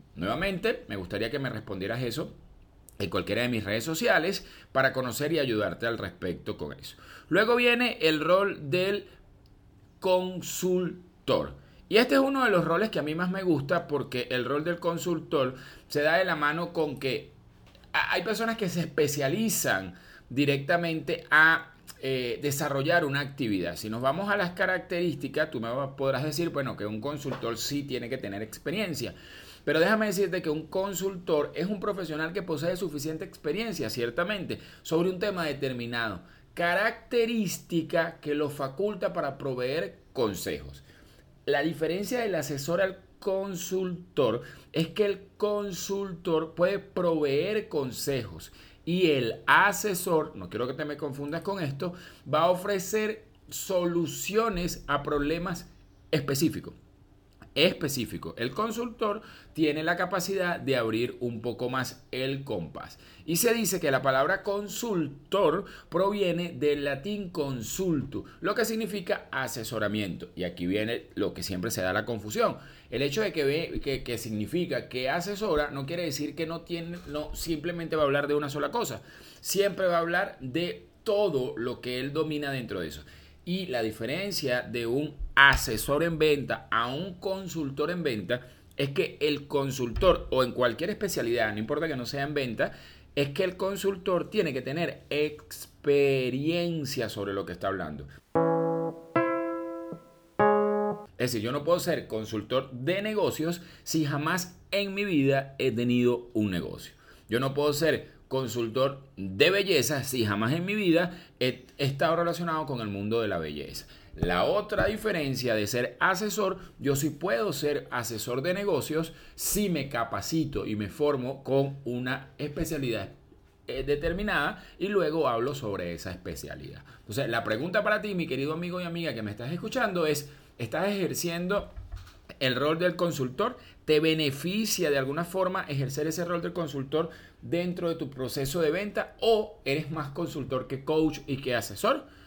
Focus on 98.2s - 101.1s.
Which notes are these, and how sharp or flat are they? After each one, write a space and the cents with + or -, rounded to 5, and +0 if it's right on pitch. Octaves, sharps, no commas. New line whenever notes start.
E3 +0 C#4 +0
E4 +20 C5 +0 E5 +25
G#3 +0 C#5 +0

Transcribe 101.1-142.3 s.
Es decir, yo no puedo ser consultor de negocios si jamás en mi vida he tenido un negocio. Yo no puedo ser consultor de belleza si jamás en mi vida he estado relacionado con el mundo de la belleza. La otra diferencia de ser asesor, yo sí puedo ser asesor de negocios si me capacito y me formo con una especialidad eh, determinada y luego hablo sobre esa especialidad. Entonces, la pregunta para ti, mi querido amigo y amiga que me estás escuchando es, ¿estás ejerciendo el rol del consultor? ¿Te beneficia de alguna forma ejercer ese rol del consultor dentro de tu proceso de venta o eres más consultor que coach y que asesor?